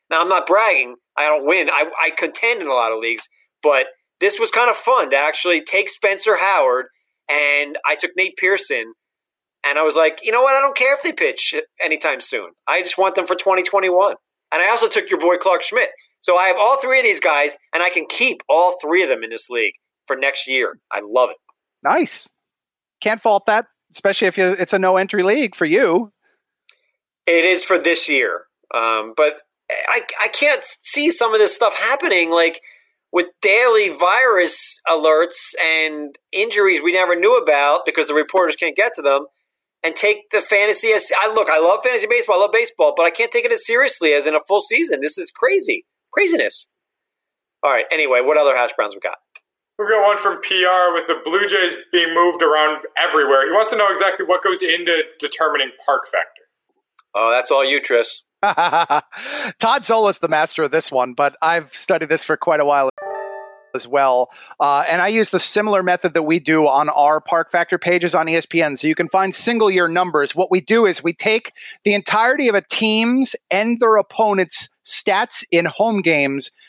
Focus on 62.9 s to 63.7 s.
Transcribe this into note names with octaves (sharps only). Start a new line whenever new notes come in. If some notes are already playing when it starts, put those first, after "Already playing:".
G4 A4 D5 D#5 A5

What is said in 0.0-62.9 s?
Now, I'm not bragging. I don't win. I, I contend in a lot of leagues, but this was kind of fun to actually take Spencer Howard and I took Nate Pearson and I was like, you know what? I don't care if they pitch anytime soon. I just want them for 2021. And I also took your boy Clarke Schmidt. So I have all three of these guys and I can keep all three of them in this league for next year. I love it. nice. Can't fault that, especially if you, it's a no entry league for you. It is for this year, um, but I I can't see some of this stuff happening like with daily virus alerts and injuries we never knew about because the reporters can't get to them. And take the fantasy as I look. I love fantasy baseball. I love baseball, but I can't take it as seriously as in a full season. This is crazy, craziness. All right. Anyway, what other hash browns we got? We got one from PR with the Blue Jays being moved around everywhere. He wants to know exactly what goes into determining park factor. Oh, that's all you, Tris. Todd Zola's the master of this one, but I've studied this for quite a while